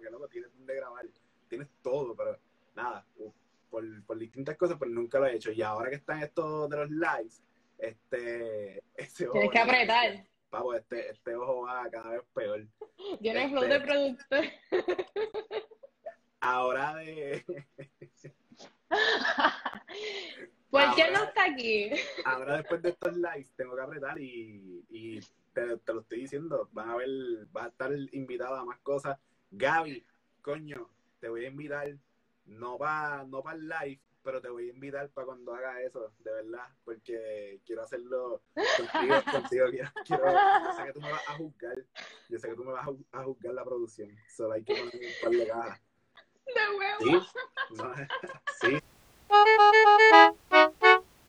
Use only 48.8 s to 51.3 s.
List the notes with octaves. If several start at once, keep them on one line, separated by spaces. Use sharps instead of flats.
G#4
A4
G#4
A4
G#4
A4
E4 G#4
D#4 F#4
F#4 A4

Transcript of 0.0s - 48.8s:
que no tienes dónde grabar. Tienes todo, pero nada, por, por distintas cosas, pues nunca lo he hecho. Y ahora que están estos de los lives, este, ese ojo, Tienes que apretar. Papo, este, este ojo va cada vez peor. Tiene Este- flow de productor. Ahora de, ¿Por qué no está aquí? ahora después de estos lives tengo que apretar y, y te, te lo estoy diciendo, van a ver, va a estar invitado a más cosas. Gaby, coño, te voy a invitar, no para no pa el live, pero te voy a invitar para cuando haga eso, de verdad, porque quiero hacerlo contigo, contigo quiero, quiero- yo sé que tú me vas a juzgar, yo sé que tú me vas a, ju- a juzgar la producción, solo hay que poner un par de cajas. De huevo. Sí, no, sí,